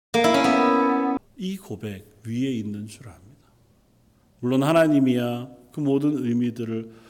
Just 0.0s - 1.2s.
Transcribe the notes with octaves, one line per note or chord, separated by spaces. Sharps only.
A#3
E4
C#4
B3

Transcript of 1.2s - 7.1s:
이 고백 위에 있는 줄 압니다. 물론 하나님이야 그 모든 의미들을